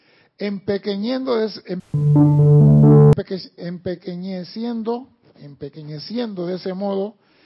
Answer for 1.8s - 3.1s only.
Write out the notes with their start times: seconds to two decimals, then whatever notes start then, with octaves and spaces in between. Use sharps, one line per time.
1.94 D3
2.16 D4
2.39 D3
2.61 A3
2.83 D3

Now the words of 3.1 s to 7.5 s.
empequeñeciendo, empequeñeciendo de ese modo